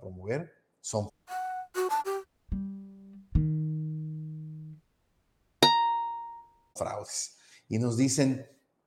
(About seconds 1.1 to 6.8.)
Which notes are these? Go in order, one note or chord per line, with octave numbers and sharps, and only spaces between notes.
F#5
F#4
A5
G4
G3
D#3
A#5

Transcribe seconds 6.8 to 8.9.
fraudes. Y nos dicen,